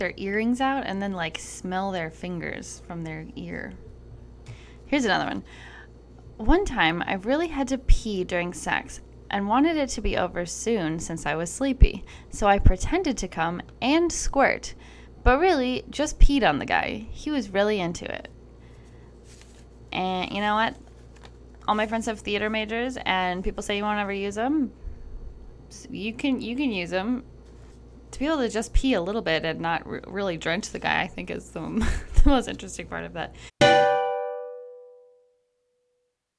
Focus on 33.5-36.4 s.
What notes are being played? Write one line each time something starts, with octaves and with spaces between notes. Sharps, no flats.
B4 D5 G5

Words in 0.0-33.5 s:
their earrings out and then like smell their fingers from their ear. Here's another one. One time, I really had to pee during sex and wanted it to be over soon since I was sleepy, so I pretended to come and squirt, but really just peed on the guy. He was really into it. And you know what? All my friends have theater majors and people say you won't ever use them you can you can use them to be able to just pee a little bit and not really drench the guy i think is the, the most interesting part of that.